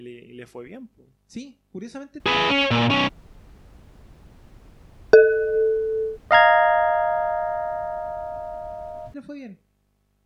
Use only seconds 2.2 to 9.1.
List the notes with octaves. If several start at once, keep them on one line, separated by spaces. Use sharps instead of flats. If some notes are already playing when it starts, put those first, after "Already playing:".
G#4 B4
C#4
A#2
B1 C#4
A4
D#5 F5 A#5 G#6